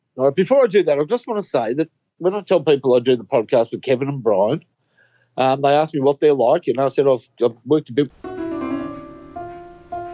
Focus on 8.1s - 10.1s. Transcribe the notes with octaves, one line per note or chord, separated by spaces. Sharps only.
F#4
E4
D4
C4
C#4
D4
F4
F4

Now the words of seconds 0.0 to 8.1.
Before I do that, I just want to say that when I tell people I do the podcast with Kevin and Brian, um, they ask me what they're like, and I said I've, I've worked a bit